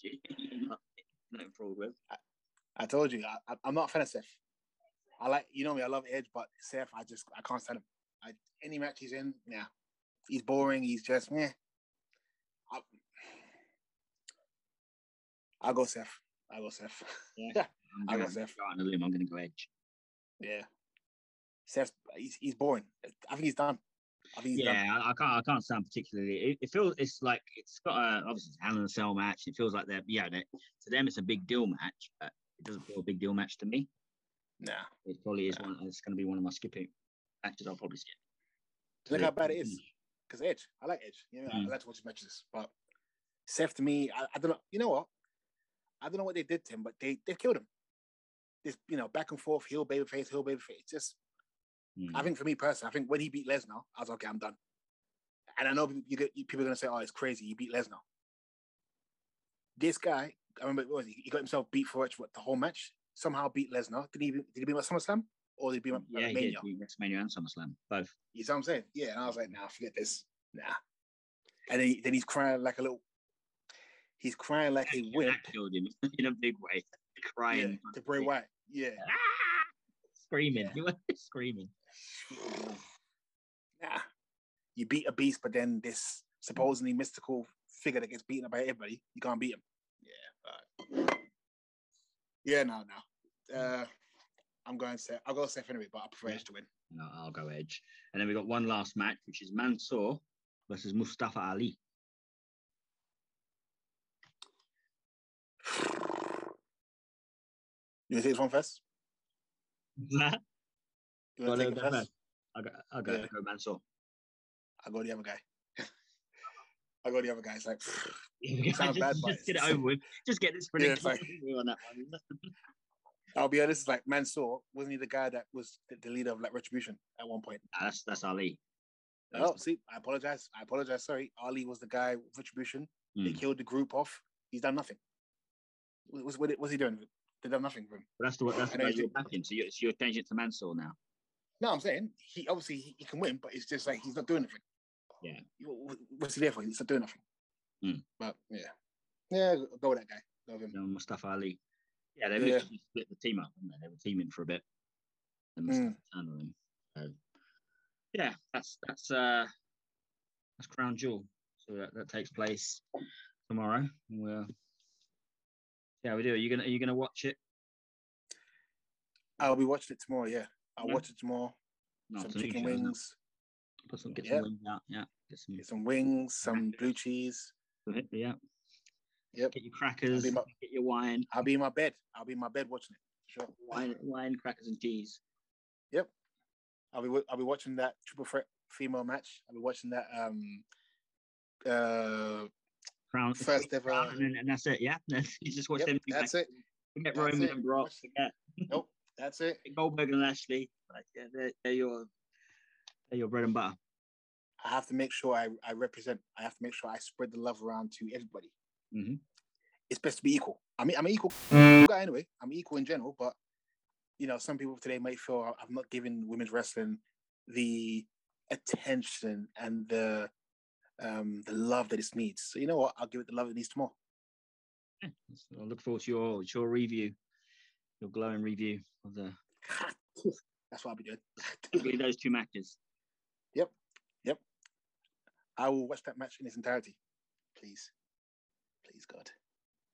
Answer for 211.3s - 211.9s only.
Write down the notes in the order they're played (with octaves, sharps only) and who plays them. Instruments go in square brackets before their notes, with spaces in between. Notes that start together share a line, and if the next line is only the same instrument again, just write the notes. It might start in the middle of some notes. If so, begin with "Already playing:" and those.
[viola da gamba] D3